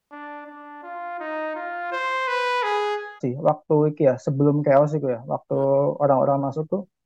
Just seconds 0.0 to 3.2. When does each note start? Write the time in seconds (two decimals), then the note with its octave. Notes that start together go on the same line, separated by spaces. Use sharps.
0.12 D4
0.47 D4
0.83 F4
1.20 D#4
1.55 F4
1.92 C5
2.28 B4
2.63 G#4